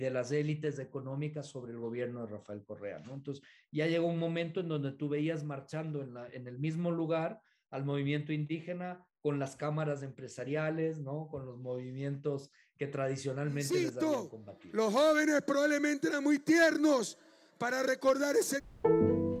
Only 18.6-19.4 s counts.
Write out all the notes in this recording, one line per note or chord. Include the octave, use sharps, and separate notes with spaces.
E3 A4
G1
B4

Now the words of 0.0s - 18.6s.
de las élites económicas sobre el gobierno de Rafael Correa. ¿no? Entonces, ya llegó un momento en donde tú veías marchando en, la, en el mismo lugar al movimiento indígena con las cámaras empresariales, ¿no? Con los movimientos que tradicionalmente Insisto, les habían combatido. Los jóvenes probablemente eran muy tiernos para recordar ese